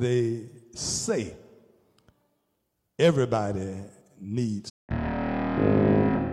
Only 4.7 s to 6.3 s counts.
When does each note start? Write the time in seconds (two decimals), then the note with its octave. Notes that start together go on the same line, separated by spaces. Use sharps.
4.91 D#1
5.57 G#1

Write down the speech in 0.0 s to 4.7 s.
they say, everybody needs